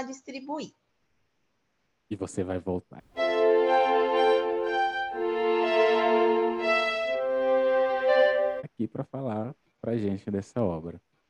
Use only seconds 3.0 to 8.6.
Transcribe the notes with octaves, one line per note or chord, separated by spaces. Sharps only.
C4 F4 A4 E5
G5
G5
G5
A#3 F4 A4
E5
E5
C4 G4
D5